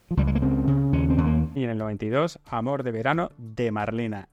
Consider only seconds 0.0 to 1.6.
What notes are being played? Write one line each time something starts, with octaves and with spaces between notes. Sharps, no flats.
F3
C#2 G3
G#3
A#3
C#3 C4
C#3
D#2 C#4
C4
D#2
A#3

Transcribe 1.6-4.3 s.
Y en el 92, Amor de Verano de Marlena.